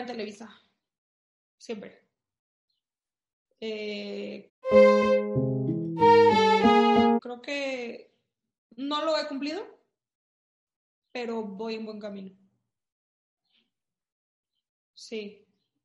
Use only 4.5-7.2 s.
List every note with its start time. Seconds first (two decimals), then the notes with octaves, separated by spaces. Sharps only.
4.71 G#3 C5
5.02 G#3
5.35 C3
5.68 E3
5.99 G#2 A#4
6.31 G3 A4
6.64 A#3 G#4
6.96 A#3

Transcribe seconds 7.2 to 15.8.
creo que no lo he cumplido, pero voy en buen camino. Sí.